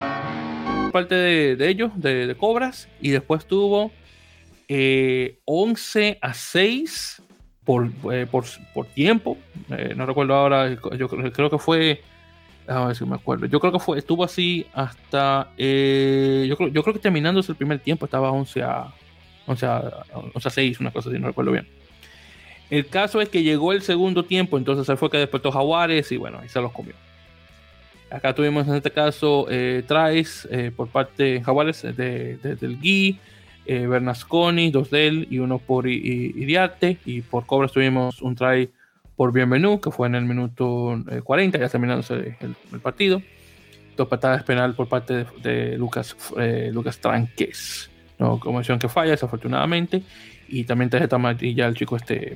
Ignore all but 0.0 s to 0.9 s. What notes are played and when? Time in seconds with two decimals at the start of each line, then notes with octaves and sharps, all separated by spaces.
0.02 A2 C#3 F#4
0.23 D#2
0.66 G#1 G5 C#6